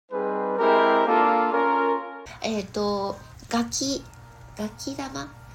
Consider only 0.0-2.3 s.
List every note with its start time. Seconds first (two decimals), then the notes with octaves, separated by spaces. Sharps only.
0.10 G3 C4 D#4 G#4 B4
0.57 G#3 C4 E4 G4 A#4
1.04 A#3 D4 F4 A4 D5
1.51 C#4 F4 A#4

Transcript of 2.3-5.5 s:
えっ、ー、とガキガキ玉？